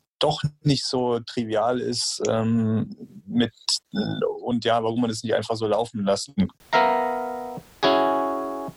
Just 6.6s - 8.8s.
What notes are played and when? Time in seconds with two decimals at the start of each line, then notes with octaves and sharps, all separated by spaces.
6.73 B3 A#4 E5 F5 A#5
7.83 C#4 E4 F#4 G#4